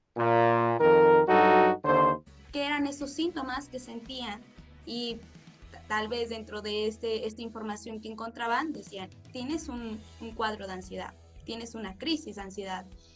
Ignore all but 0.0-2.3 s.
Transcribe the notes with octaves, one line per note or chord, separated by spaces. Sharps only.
A#2
F2 D#3 A#4
G2 F#3 D#4 F#4 A4
D#2 D3 C5